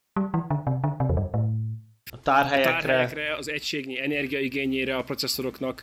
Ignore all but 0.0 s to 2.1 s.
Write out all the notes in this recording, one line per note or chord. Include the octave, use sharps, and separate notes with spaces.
G3
E3
D3
C3
D3
C3
E2
G2
A2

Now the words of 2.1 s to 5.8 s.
A tárhelyekre. A tárhelyekre, az egységnyi energiaigényére a processzoroknak.